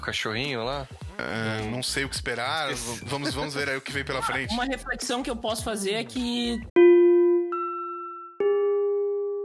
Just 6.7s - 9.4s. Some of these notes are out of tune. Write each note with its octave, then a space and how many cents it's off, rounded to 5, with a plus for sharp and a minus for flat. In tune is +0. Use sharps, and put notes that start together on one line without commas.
F4 +0
E6 +30
G#4 -40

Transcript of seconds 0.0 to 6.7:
cachorrinho lá. É, não sei o que esperar. Vamos, vamos ver aí o que vem pela frente. Uma reflexão que eu posso fazer é que